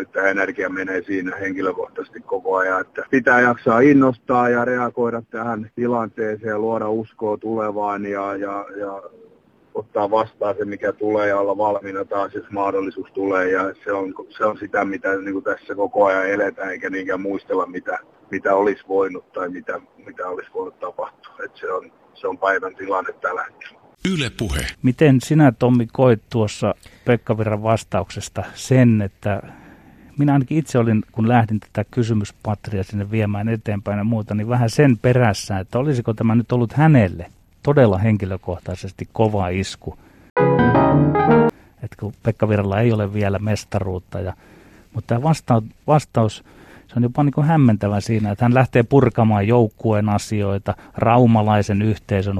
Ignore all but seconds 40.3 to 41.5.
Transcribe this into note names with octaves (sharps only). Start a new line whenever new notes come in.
C#3 F3 G#4 B4
E2 A#2 F#5 B5 G6
C#2 C#4 E4 G4 D#5 A#5
E2 D3
G#4 G5
D#3 A3 A#3 A#4 F6